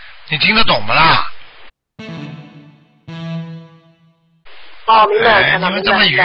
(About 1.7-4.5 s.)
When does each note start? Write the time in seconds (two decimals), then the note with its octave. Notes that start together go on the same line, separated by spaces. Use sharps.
1.99 A3
2.09 E3
2.18 D3
3.08 E3